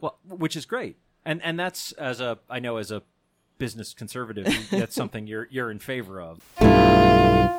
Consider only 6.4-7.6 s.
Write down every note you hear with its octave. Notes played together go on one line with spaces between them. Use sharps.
B1 G2 A3 E4 F4